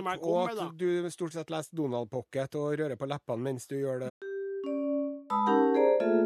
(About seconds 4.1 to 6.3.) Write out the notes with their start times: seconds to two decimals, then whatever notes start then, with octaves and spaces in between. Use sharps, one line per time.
4.22 G4
4.64 C#4 D5
5.30 G#3 B4 A5 B5 D#6 E6
5.46 C#4 D#4 G4 A#4 F#5 A5
5.74 G#4 C5 D5 A#5
6.00 A3 A#3 F4 G#4 A4 E5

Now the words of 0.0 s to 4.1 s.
som jeg kom med, da. at du stort sett leser Donald Pocket og rører på leppene mens du gjør det